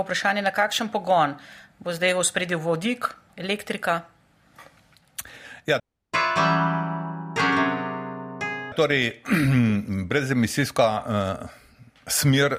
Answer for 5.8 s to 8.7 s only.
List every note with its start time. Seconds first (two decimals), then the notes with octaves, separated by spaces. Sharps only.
6.13 F4 B4 C#5 D5 E5
6.36 E3 F#3 G3 C#4 E5
7.36 F#3 C#4 D4 G4 G#4 A#4
7.52 C3 F#3
8.41 G#4